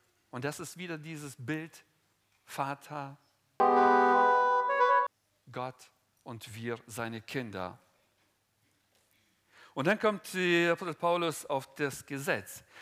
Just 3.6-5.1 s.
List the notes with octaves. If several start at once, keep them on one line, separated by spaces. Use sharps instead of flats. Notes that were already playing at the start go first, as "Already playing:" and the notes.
Already playing: G#3 B3 G4
B4
C#5
B4
C#5